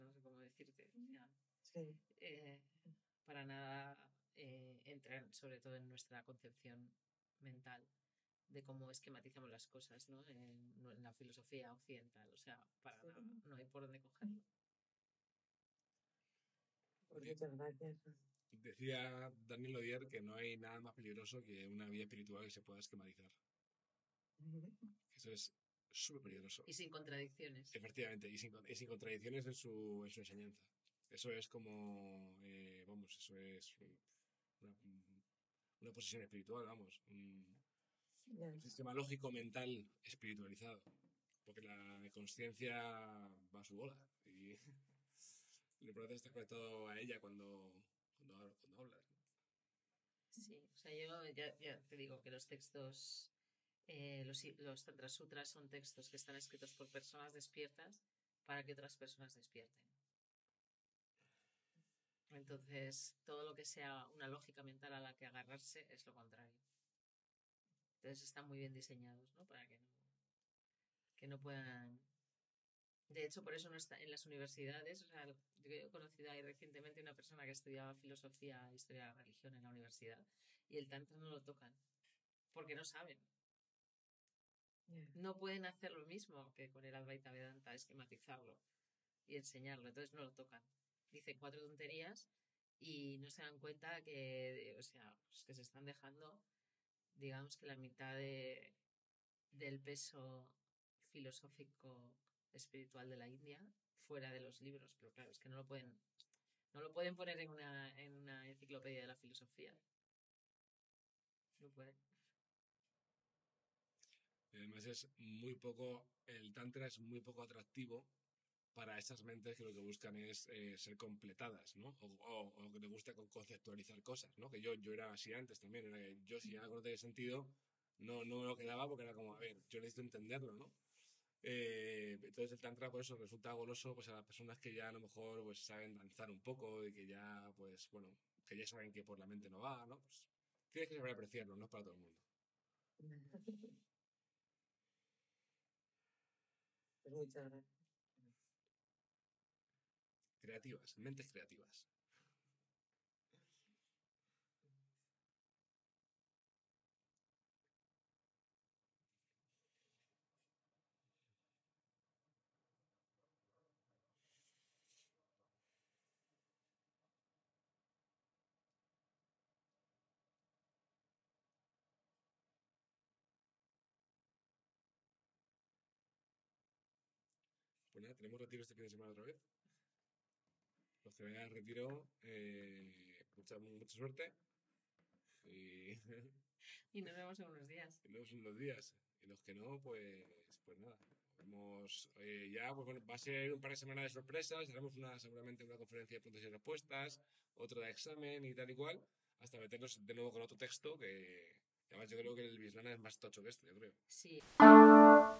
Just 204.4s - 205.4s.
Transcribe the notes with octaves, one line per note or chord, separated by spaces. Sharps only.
A3 D4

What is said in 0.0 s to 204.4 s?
no sé cómo decirte. O sea, Sí. eh, para nada eh, entran sobre todo en nuestra concepción mental de cómo esquematizamos las cosas ¿no? en, en la filosofía occidental. O sea, para Sí. nada, no hay por dónde cogerlo. Pues muchas gracias. Decía Daniel Odier que no hay nada más peligroso que una vía espiritual que se pueda esquematizar. Eso es súper peligroso. Y sin contradicciones. Efectivamente, y sin, y sin contradicciones en su, en su enseñanza. Eso es como, eh, vamos, eso es un- una, una posición espiritual, vamos, un, Ya. Un sistema lógico mental espiritualizado. Porque la conciencia va a su bola y lo importante es estar conectado a ella cuando, cuando, hab- cuando hablas. ¿no? Sí, o sea, yo ya, ya te digo que los textos, eh, los, los Tantra Sutras son textos que están escritos por personas despiertas para que otras personas despierten. Entonces, todo lo que sea una lógica mental a la que agarrarse es lo contrario. Entonces, están muy bien diseñados, ¿no? Para que no, que no puedan... De hecho, por eso no está en las universidades. O sea, yo he conocido ahí recientemente una persona que estudiaba filosofía e historia de la religión en la universidad y el tantra no lo tocan porque no saben. No pueden hacer lo mismo que con el Advaita Vedanta, esquematizarlo y enseñarlo. Entonces no lo tocan. Dicen cuatro tonterías y no se dan cuenta que, o sea, pues que se están dejando, digamos que la mitad de, del peso filosófico espiritual de la India fuera de los libros, pero claro, es que no lo pueden, no lo pueden poner en una, en una enciclopedia de la filosofía. No pueden. Además es muy poco, el tantra es muy poco atractivo para esas mentes que lo que buscan es eh, ser completadas, ¿no? O, o, o, que les gusta conceptualizar cosas, ¿no? Que yo, yo era así antes también, era que yo si algo no tenía sentido, no, no me lo quedaba porque era como, a ver, yo necesito entenderlo, ¿no? Eh, entonces el tantra por eso resulta goloso pues a las personas que ya a lo mejor pues saben danzar un poco y que ya pues bueno que ya saben que por la mente no va no pues tienes que saber apreciarlo no es para todo el mundo pues muchas gracias creativas mentes creativas Pues nada, tenemos retiro este fin de semana otra vez. Los que vengan al retiro, eh, mucha, mucha suerte. Y, y nos vemos en unos días. Y nos vemos en unos días. Y los que no, pues, pues nada. Vemos, eh, ya, pues bueno, va a ser un par de semanas de sorpresas. Haremos una, seguramente una conferencia de preguntas y respuestas, otra de examen y tal y cual, hasta meternos de nuevo con otro texto que, Además, yo creo que el Bislana es más tocho que este, yo creo. Sí,